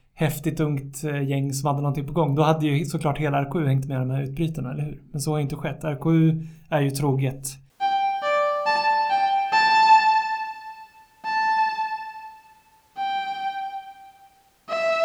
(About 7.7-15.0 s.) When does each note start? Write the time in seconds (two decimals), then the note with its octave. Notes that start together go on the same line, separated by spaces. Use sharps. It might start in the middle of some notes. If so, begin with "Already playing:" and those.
7.81 G5
8.23 D5
8.66 A5
9.10 G5
9.52 A5
11.25 A5
12.97 G5
14.69 E5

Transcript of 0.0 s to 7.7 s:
häftigt ungt eh, gäng som hade någonting på gång. Då hade ju såklart hela RKU hängt med de här utbrytarna, eller hur? Men så har inte skett. RKU är ju troget